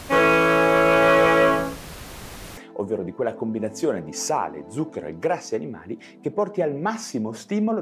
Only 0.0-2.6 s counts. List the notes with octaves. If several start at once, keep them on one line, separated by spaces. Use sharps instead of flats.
E3 A3 C#4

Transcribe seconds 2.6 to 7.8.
ovvero di quella combinazione di sale, zucchero e grassi animali che porti al massimo stimolo